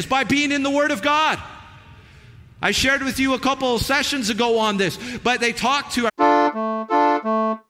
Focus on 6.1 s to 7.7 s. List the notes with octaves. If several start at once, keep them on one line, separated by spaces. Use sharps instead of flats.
D4 F4 A4
A3
D4 F4 A4
A3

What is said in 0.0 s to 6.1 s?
By being in the Word of God. I shared with you a couple sessions ago on this, but they talked to, I